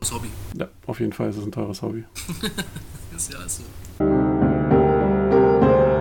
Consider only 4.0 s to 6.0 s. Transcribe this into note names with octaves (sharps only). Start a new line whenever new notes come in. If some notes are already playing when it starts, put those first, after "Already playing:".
Already playing: D2 G3 D#4 G4
C3
D2
D2 G4 A#4
G3
C3 G4 A#4
D2 G#4 C5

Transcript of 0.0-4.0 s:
Das Hobby. Ja, auf jeden Fall ist es ein teures Hobby. ist ja also.